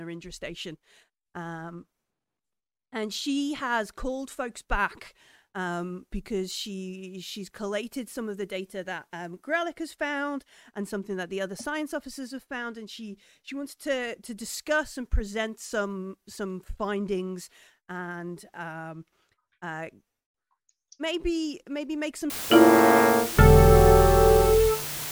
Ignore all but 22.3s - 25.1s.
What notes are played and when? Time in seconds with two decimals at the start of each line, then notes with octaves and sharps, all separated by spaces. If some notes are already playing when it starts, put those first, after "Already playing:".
22.51 A2 C#3 A#3 E4 F4 D5
23.39 E1 D3 F#3 F#4 G4 A4 A5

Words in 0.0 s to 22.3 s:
Narendra Station. Um, and she has called folks back um, because she she's collated some of the data that um, Grelic has found and something that the other science officers have found, and she she wants to to discuss and present some some findings and um, uh, maybe maybe make some